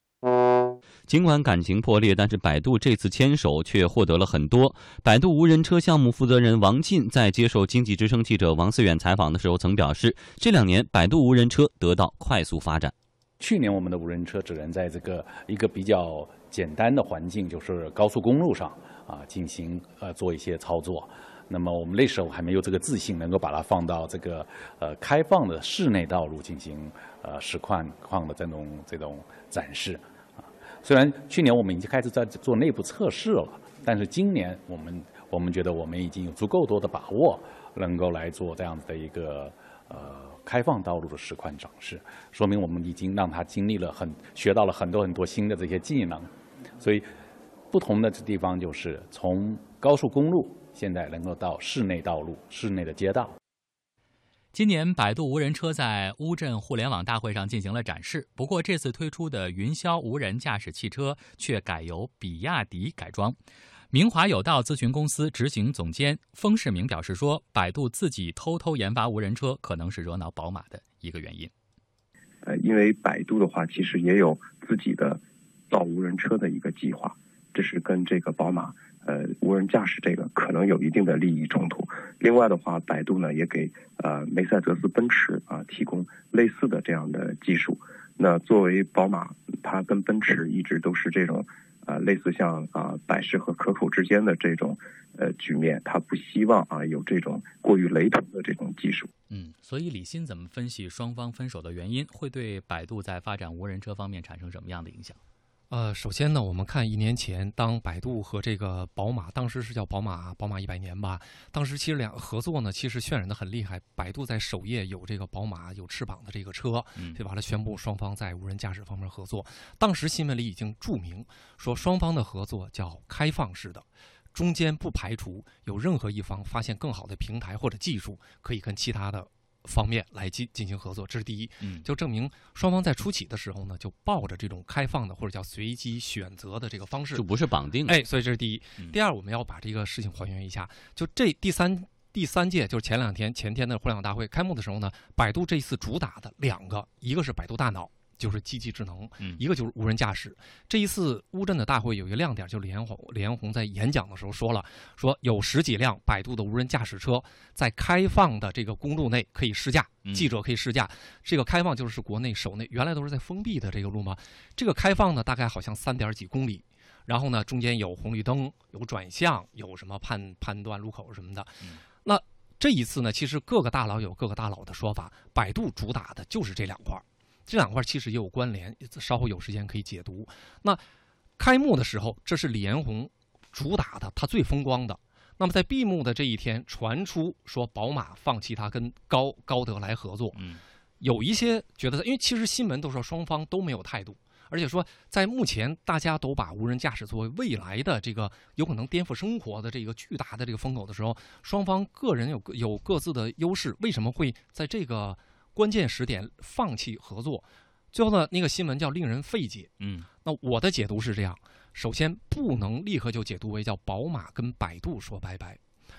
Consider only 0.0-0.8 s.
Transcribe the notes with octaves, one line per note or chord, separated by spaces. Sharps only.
B2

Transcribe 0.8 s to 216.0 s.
尽管感情破裂，但是百度这次牵手却获得了很多。百度无人车项目负责人王进在接受经济之声记者王思远采访的时候曾表示，这两年百度无人车得到快速发展。去年我们的无人车只能在这个一个比较简单的环境，就是高速公路上啊进行呃做一些操作。那么我们那时候还没有这个自信，能够把它放到这个呃开放的室内道路进行呃实况况的这种这种展示啊。虽然去年我们已经开始在做内部测试了，但是今年我们我们觉得我们已经有足够多的把握，能够来做这样子的一个呃开放道路的实况展示，说明我们已经让他经历了很学到了很多很多新的这些技能，所以不同的地方就是从高速公路现在能够到室内道路、室内的街道。今年，百度无人车在乌镇互联网大会上进行了展示。不过，这次推出的云霄无人驾驶汽车却改由比亚迪改装。明华有道咨询公司执行总监封世明表示说：“百度自己偷偷研发无人车，可能是惹恼宝马的一个原因。呃，因为百度的话，其实也有自己的造无人车的一个计划，这是跟这个宝马。”呃，无人驾驶这个可能有一定的利益冲突。另外的话，百度呢也给呃梅赛德斯奔驰啊提供类似的这样的技术。那作为宝马，它跟奔驰一直都是这种啊类似像啊百事和可口之间的这种呃局面，它不希望啊有这种过于雷同的这种技术。嗯，所以李欣怎么分析双方分手的原因，会对百度在发展无人车方面产生什么样的影响？呃，首先呢，我们看一年前，当百度和这个宝马，当时是叫宝马宝马一百年吧，当时其实两个合作呢，其实渲染的很厉害。百度在首页有这个宝马有翅膀的这个车，就完了，宣布双方在无人驾驶方面合作。当时新闻里已经注明说，双方的合作叫开放式的，中间不排除有任何一方发现更好的平台或者技术，可以跟其他的。方面来进进行合作，这是第一，嗯，就证明双方在初期的时候呢，就抱着这种开放的或者叫随机选择的这个方式，就不是绑定，哎，所以这是第一。第二，我们要把这个事情还原一下，就这第三第三届，就是前两天前天的互联网大会开幕的时候呢，百度这一次主打的两个，一个是百度大脑。就是机器智能，一个就是无人驾驶。这一次乌镇的大会有一个亮点，就是李彦宏，李彦宏在演讲的时候说了，说有十几辆百度的无人驾驶车在开放的这个公路内可以试驾，记者可以试驾。这个开放就是国内首内，原来都是在封闭的这个路嘛？这个开放呢，大概好像三点几公里，然后呢中间有红绿灯，有转向，有什么判判断路口什么的。那这一次呢，其实各个大佬有各个大佬的说法，百度主打的就是这两块儿，这两块其实也有关联，稍后有时间可以解读。那开幕的时候，这是李彦宏主打的，他最风光的。那么在闭幕的这一天，传出说宝马放弃他跟高高德来合作，嗯，有一些觉得，因为其实新闻都说双方都没有态度，而且说在目前大家都把无人驾驶作为未来的这个有可能颠覆生活的这个巨大的这个风口的时候，双方个人有各有各自的优势，为什么会在这个关键时点放弃合作？最后呢，那个新闻叫令人费解。嗯，那我的解读是这样：首先，不能立刻就解读为叫宝马跟百度说拜拜。